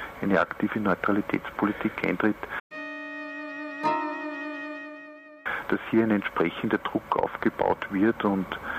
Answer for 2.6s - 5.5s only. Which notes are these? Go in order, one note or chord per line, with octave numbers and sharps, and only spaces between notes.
D4 D#5
D#4 F4 E5